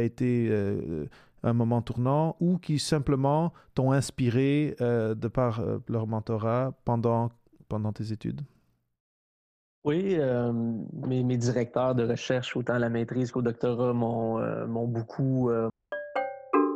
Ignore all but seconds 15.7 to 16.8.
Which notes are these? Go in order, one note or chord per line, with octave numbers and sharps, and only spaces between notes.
D5
C5 C#5 G5
D4 F#4 G4 A4 A#4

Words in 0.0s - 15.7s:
été un moment tournant ou qui simplement t'ont inspiré de par leur mentorat pendant, pendant tes études? Oui, euh, mes, directeurs de recherche, autant la maîtrise qu'au doctorat, m'ont euh, beaucoup, euh,